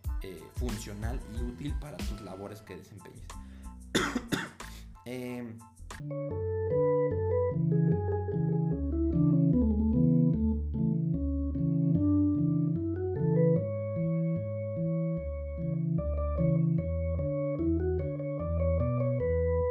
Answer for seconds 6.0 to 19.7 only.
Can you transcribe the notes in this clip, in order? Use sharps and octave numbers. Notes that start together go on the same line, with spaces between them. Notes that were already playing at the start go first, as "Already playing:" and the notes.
Already playing: D3
C#5
F#2 A4
D3 B4
F#2 A4
B4
C#3 E3
G#4
F#2 G#4
G#4
C#3 E3 G#4
G#4
D2 C#4
E4
C#3 E3 D4
C#4
D2 B3
A3
G#3
A3
C#3 E3 B3
D2 A3
C#3 E3 A3
D2 C#4
C#3 E3 C#4
F#2 D4
C#3 E3
F#2 E4
F#4
C#3 E3 A4
B4
G#2 C#5
E3
G#2
E3
D2
C#3 E3
D2 D5
D5
C#3 E3 C#5
E2 C#5
D3 C#5
E2 E4
F#4
D3 C#5
C#5
E2 D5
C#5
B2 D5
C#5
E2 B4